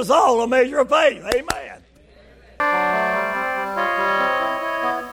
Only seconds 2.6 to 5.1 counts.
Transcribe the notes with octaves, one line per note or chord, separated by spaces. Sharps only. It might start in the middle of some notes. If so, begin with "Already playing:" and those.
Already playing: D4 C5 D5
F#3
A3
G3
C4
G3
F4 C#5 D#5
G3
C4
E4
E4
B3